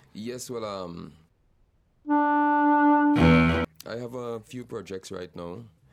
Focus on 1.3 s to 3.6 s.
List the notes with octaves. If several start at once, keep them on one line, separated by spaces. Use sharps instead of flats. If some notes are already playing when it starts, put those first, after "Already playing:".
D4
E2